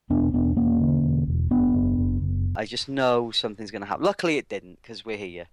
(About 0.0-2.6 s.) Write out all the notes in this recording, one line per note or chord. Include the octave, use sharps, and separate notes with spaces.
E1 B3 D4
E1 B3 D4
E1 A#3 C#4
D3
E1
E1
F#1 B3 D4
F#1
F#1
F#1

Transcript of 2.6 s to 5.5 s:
I just know something's going to happen. Luckily, it didn't because we're here.